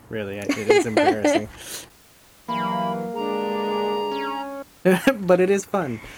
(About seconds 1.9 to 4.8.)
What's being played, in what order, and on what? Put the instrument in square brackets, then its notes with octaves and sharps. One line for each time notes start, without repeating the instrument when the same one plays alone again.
[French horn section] G2 E3 [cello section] F#3 [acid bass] A#3 [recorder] B5
[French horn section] G2 D3 G#4 [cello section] G#3 D4 [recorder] A#5
[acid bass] C#4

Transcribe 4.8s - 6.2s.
but it is fun,